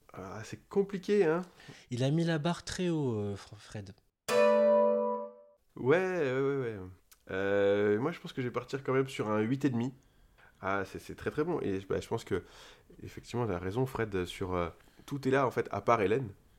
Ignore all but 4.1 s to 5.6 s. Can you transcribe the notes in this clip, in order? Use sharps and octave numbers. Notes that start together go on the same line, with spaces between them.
A3 B4 D5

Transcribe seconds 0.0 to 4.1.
Ah, C'est compliqué, hein Il a mis la barre très haut, euh, Fred.